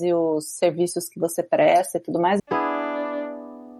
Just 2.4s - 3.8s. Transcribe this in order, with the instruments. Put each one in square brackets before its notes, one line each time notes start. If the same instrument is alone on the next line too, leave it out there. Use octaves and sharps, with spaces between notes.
[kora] B3 E4 G#4 [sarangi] D4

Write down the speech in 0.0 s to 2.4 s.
e os serviços que você presta e tudo mais.